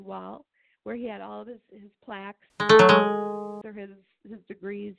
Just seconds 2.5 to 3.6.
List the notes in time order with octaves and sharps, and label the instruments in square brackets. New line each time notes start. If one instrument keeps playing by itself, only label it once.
[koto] G#3
A3
F#3
G#3